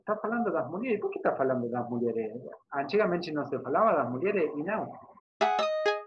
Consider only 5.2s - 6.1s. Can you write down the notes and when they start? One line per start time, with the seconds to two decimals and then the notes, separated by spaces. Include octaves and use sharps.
5.41 G#4 E5 F#5
5.59 D#5 D#6 E6
5.86 G#4 G#5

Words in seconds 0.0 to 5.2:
Está falando das mulheres. Por que está falando das mulheres? Antigamente não se falava das mulheres e não.